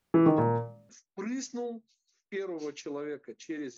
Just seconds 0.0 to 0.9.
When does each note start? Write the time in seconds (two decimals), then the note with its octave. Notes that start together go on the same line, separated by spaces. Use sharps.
0.14 E3
0.26 D#3
0.38 A#2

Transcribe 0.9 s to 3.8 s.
впрыснул в первого человека через